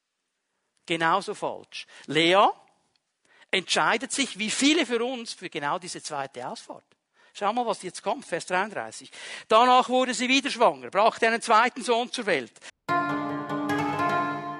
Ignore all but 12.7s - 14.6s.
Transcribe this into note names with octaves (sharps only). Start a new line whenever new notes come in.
D3 F4
G#3 D4
D3
G#3 D4
D3 G#4
A4
G#3 B3
F4
D3 F4